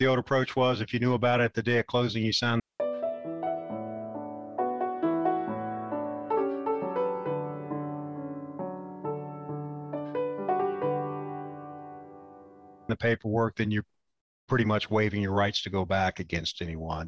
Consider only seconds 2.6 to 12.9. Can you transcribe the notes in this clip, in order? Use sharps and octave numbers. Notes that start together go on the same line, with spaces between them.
B3 D5
E5
E3
F#5
E5
A2
D4
B3 F#4
F#4
E3 E4
F#4
A2
D4
A4
C#4 G4
A4
F#3
B4
D3 B4
D3
C#4
F#3
D3 A4
D3
D4 D5
B4
G3
F#4
G4
D3 B4